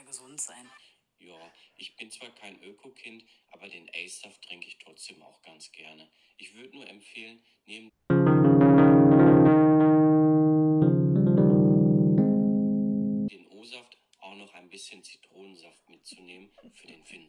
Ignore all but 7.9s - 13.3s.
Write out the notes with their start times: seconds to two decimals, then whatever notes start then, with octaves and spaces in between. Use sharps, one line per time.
8.10 C#3 F3
8.27 D#3
8.44 C#3
8.61 C#3
8.78 D#3
9.12 D#3
9.19 F3
9.28 D#3
9.46 D#3
9.80 D#3
10.82 C#3 F3
11.16 G3
11.26 F3
11.37 D#3 G3
11.50 D#3
12.18 G#3 C4